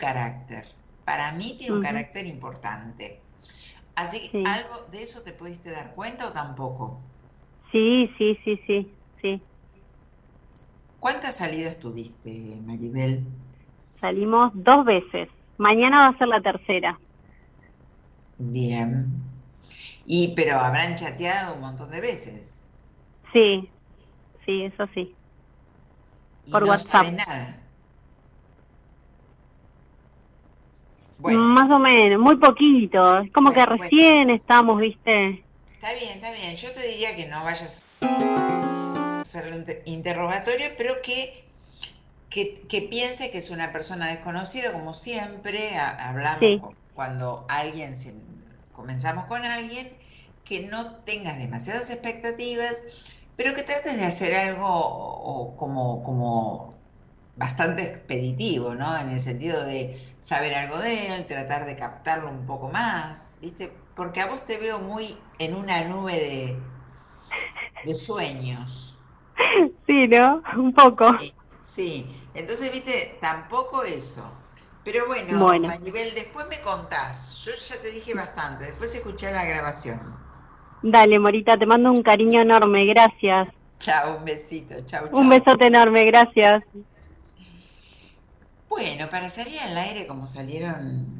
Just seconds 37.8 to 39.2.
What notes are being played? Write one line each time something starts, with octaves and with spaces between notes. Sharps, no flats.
B3 C4 E5 G#5
C4 G#4 A#4 E5
F#4 G#4
F3
C#4
D4 D5